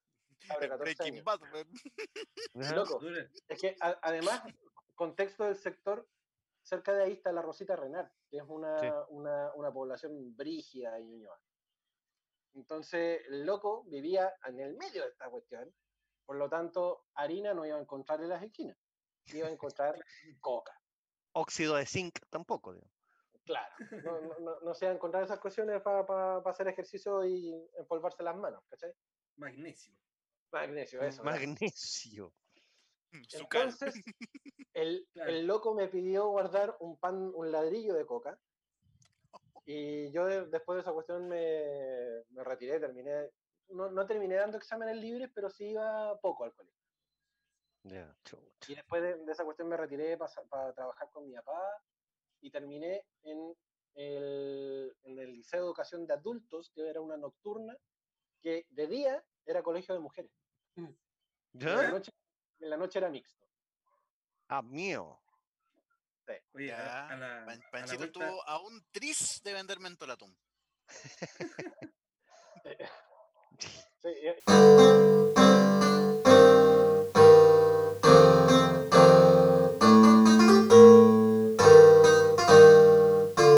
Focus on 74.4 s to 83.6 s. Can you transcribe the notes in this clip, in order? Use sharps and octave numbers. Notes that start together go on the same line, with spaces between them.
G2 D3 D#4
C4
G2 D3 C4
D4
G2 D#3 C4
G2 D#3
F2 C3 D#3 D4
C4
F2 C3 D#3 D4
A2 D4
D4
D#4
F4
G4
A2 A#4
G2 D#3 A4
D#4
F4
G2 D#3 D#4
D3 F4